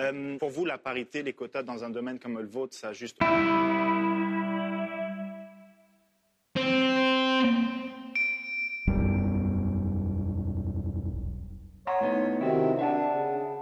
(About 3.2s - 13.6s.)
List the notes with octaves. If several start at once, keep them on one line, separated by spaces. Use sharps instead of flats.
G3 E4 E5
C4
D7
E1 B1 F#2 G3
C#5 F#5 A#5 C6
A2 B3 D#4
C3 D#3 C4 E4 F#4
D4 E5 F#5 A5
C#3